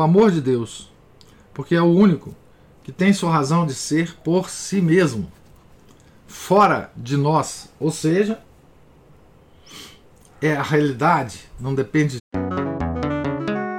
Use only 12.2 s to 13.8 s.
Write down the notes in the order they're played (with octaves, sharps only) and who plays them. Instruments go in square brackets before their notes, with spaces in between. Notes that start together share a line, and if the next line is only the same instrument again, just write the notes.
[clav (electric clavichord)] F#2 [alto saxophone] B3
[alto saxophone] F#3
[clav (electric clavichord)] C#3
[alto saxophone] E3
[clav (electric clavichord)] E2 [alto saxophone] E3
[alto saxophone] B3
[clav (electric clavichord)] D3
[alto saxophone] D4
[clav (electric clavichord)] C#3 [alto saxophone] D4
[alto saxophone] E4
[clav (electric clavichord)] G#3
[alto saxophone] F#4